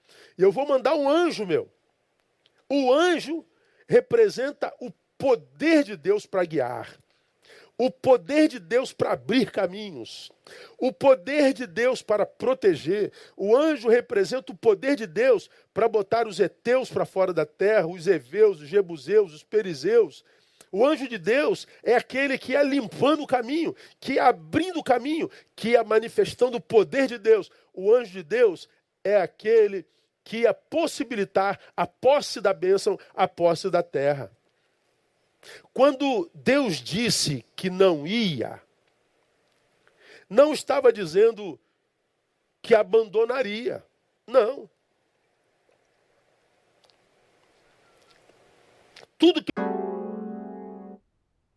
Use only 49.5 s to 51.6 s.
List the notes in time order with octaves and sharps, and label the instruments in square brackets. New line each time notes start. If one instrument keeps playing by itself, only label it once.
[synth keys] G3 A3 C4 F#4 G#4